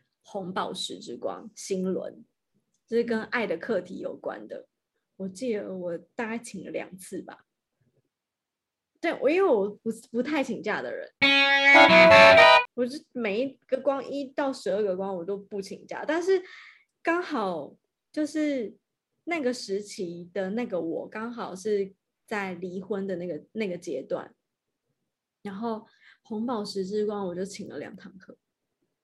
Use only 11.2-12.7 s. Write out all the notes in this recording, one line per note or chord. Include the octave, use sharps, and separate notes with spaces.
C#4
D4 E4 F5 G5
F#3 B3 E4 E5
F#2 G3 C#5 A5 E6
A#4 B4 D#5 G5 A#5